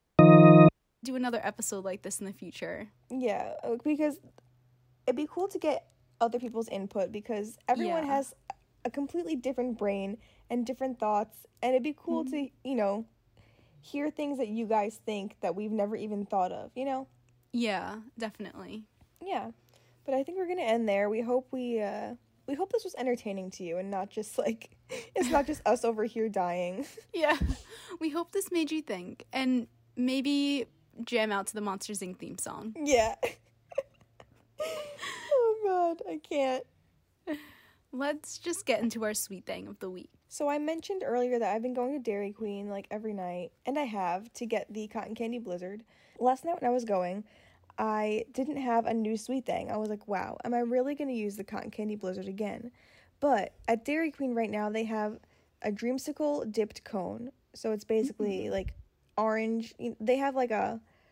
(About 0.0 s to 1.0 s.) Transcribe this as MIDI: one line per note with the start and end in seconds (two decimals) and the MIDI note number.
0.19 0.68 51
0.19 0.68 53
0.19 0.68 75